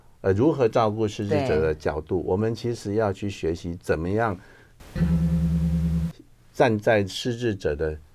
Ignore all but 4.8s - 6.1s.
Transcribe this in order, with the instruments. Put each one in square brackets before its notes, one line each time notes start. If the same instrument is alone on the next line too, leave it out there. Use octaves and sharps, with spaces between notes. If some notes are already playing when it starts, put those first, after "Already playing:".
[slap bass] D2 E3 F3